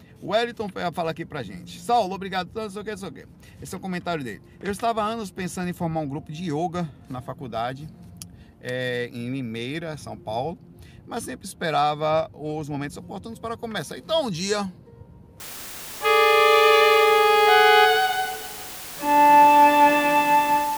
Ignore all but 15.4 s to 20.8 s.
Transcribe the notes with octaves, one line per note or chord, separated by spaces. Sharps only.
G#4 A4 D5
F#5
D4 A5